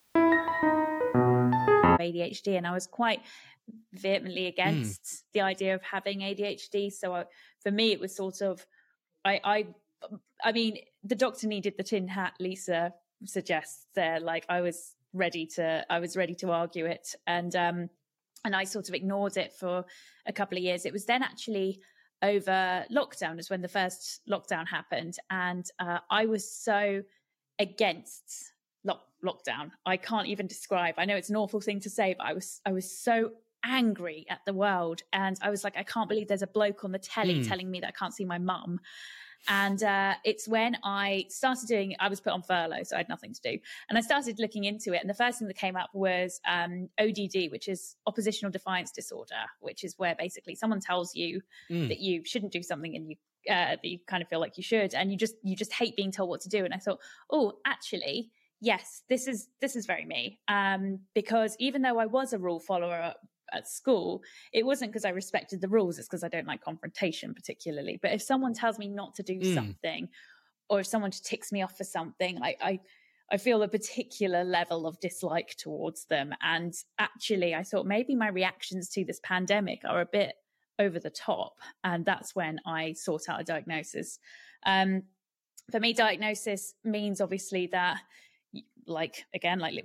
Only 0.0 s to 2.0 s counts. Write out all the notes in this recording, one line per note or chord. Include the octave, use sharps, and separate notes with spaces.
E4
A#6
B5
D#4
B4
B2
A5
G#4
F2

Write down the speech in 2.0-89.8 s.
ADHD, and I was quite vehemently against mm. the idea of having ADHD. So I, for me, it was sort of, I, I, I mean, the doctor needed the tin hat. Lisa suggests there, like I was ready to, I was ready to argue it, and um, and I sort of ignored it for a couple of years. It was then actually over lockdown, is when the first lockdown happened, and uh, I was so against lock- lockdown. I can't even describe. I know it's an awful thing to say, but I was I was so angry at the world, and I was like, I can't believe there's a bloke on the telly mm. telling me that I can't see my mum. And uh, it's when I started doing, I was put on furlough, so I had nothing to do. And I started looking into it. And the first thing that came up was um, ODD, which is oppositional defiance disorder, which is where basically someone tells you mm. that you shouldn't do something and you uh, that you kind of feel like you should, and you just you just hate being told what to do. And I thought, oh, actually, yes, this is this is very me. Um, because even though I was a rule follower at school, it wasn't because I respected the rules. It's because I don't like confrontation particularly. But if someone tells me not to do mm. something, or if someone ticks me off for something, I, I, I feel a particular level of dislike towards them. And actually, I thought maybe my reactions to this pandemic are a bit over the top. And that's when I sought out a diagnosis. Um, for me, diagnosis means obviously that like again, like